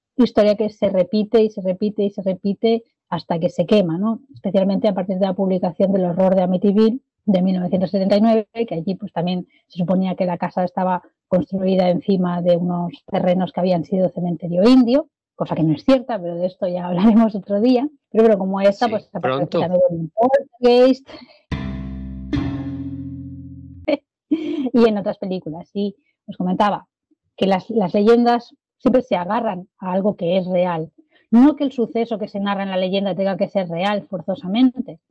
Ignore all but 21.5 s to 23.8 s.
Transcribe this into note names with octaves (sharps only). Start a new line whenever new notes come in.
C2 D3
F2 C3 C#4 D4